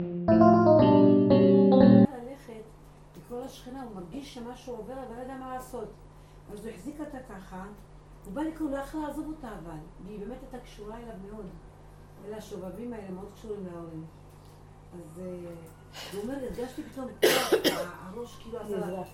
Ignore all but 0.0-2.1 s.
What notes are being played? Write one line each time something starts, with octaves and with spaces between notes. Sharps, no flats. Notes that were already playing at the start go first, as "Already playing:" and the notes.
Already playing: F3
A2 F3 E4
F4
F4
D#4
B2 G3 D4
B2 G3 C#4
C4
A#2 G3 C#4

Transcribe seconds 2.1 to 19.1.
ללכת לקרוא לשכנה, הוא מרגיש שמשהו עובר, אבל לא יודע מה לעשות. אז הוא החזיק אותה ככה, הוא בא לקרוא, הוא לא יכול לעזוב אותה אבל, והיא באמת הייתה קשורה אליו מאוד. אלה השובבים האלה מאוד קשורים להורים. אז הוא אומר, הרגשתי פתאום, הראש כאילו עשה לה,